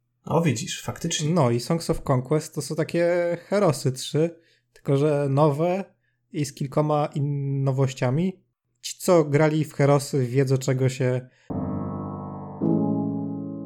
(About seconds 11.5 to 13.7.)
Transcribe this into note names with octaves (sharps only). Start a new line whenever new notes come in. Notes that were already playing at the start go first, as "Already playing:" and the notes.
Already playing: G1 F2 D3
A2 E3 G#3 C#4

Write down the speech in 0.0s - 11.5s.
O, widzisz, faktycznie. No i Songs of Conquest to są takie herosy trzy, tylko że nowe i z kilkoma nowościami. Ci, co grali w herosy, wiedzą czego się